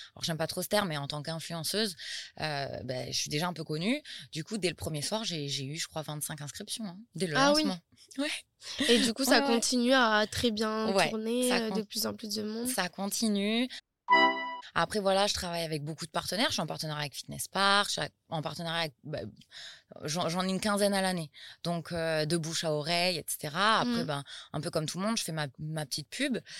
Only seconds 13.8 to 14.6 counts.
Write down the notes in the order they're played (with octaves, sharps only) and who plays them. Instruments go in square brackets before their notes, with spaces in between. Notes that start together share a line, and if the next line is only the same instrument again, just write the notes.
[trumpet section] G3 C4 E4 B5